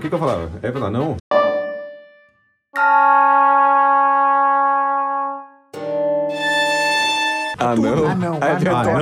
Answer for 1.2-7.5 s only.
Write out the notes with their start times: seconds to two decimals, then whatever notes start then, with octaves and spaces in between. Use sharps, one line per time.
1.31 D5
2.76 C#4 A5 F6 A#6
5.74 D#3 G3 D4
6.35 A5 A6
7.00 D#4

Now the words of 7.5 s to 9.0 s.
Ah, não. Anão, Everton Ah, Anão.